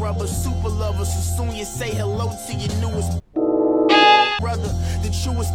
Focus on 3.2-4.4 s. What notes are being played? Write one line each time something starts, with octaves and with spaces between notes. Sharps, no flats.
B2 D3 D#4 E4 A4
G#4 G#5 A5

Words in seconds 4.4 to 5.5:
brother. The truest